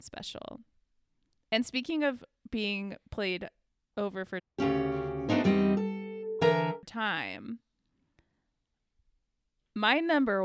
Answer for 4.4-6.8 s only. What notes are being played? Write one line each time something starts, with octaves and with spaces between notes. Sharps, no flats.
D2 C#3 C#4 G4
A3 B3 D4 D#4 C5
E2 G3 C4 D#4 D#5
A4
D3 E3 A#4 E5 G#5 A#5